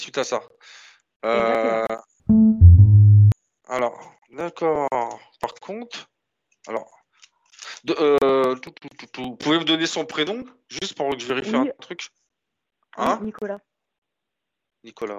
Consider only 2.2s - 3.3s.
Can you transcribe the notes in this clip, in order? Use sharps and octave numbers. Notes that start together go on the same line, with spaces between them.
A3
F2
G#2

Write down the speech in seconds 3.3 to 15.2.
alors, d'accord. Par contre, alors, de- euh, tout, tout, tout, tout. vous pouvez me donner son prénom juste pour que je vérifie Oui. un truc? Hein? Oui, Nicolas. Nicolas,